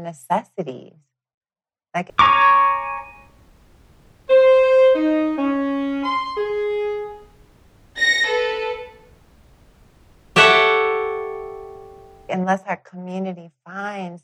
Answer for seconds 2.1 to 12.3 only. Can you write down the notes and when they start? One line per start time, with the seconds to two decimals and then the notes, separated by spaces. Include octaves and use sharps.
2.19 C#5 G#5 A#5 C#6 D6
4.30 C5
4.95 D#4
5.38 C#4
6.03 C6
6.36 G#4
7.98 A#6 C#7
8.27 A4 B4
10.36 G4 A4 C#5 E5 F#5